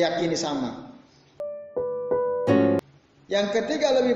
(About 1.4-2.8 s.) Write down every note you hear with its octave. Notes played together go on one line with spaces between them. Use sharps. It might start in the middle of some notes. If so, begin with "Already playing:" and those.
Already playing: D5
B4
B4
G#2 F3 A3 C#4 F#4 C#5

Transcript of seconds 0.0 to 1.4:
yakini sama.